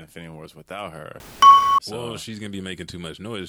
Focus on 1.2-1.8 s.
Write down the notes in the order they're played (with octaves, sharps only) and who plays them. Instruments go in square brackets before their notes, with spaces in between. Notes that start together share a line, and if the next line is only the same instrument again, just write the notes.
[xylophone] C#6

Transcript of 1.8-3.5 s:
So well, she's going to be making too much noise.